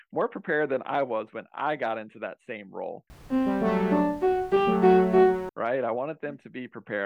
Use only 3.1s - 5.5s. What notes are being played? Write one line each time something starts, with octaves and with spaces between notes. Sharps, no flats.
C4
G3
F#3 A3
F#3
D4
F#4
G3 G4
F#3 A3
F#3 A3 F#4
F#3 A3 F#4
F#3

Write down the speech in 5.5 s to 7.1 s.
Right? I wanted them to be prepared.